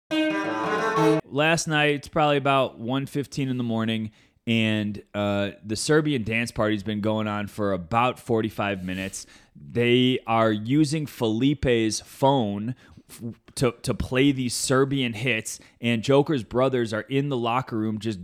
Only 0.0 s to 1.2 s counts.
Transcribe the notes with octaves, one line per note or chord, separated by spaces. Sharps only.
D#4
G3
A2
F2 G#3
A3
D#3 A4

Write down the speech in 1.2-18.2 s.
Last night it's probably about 1.15 in the morning, and uh, the Serbian dance party's been going on for about forty five minutes. They are using Felipe's phone. To, to play these Serbian hits, and Joker's brothers are in the locker room just